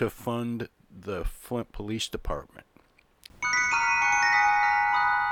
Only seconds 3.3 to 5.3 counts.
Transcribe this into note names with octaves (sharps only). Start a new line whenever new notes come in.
B5 D#6 F#6 C#7
B6
C#7
A#5 C#6 F6 D#7
G#5 C#6 F#6 C#7
C#7
A#6
G#5 D#6 F#6 B6
A#5 F6
B5 D#6 F#6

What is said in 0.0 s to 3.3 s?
to fund the Flint Police Department,